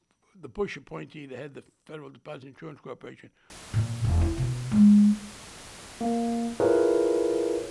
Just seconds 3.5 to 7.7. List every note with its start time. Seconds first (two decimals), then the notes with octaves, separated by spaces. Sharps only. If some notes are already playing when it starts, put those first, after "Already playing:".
3.74 A#2
4.04 E1
4.21 E4
4.37 B2
4.72 G#3
6.01 A#3
6.60 E4 F4 G#4 A#4 B4 C#5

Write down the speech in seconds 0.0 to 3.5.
the Bush appointee, the head of the Federal Deposit Insurance Corporation,